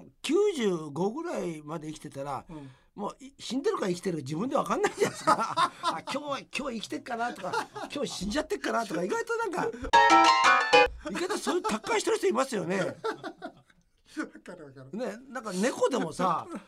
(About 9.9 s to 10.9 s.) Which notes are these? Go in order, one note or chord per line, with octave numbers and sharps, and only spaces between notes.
A4 C#5 G#5 A#5
E4 G5 A#5
E5 A#5 C6
B3 C4 C#5 F#6
A5
D4 G#4 B4 C5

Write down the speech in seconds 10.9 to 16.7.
意外とそういう達観してる人いますよね。わかるわかる。ねなんか猫でもさ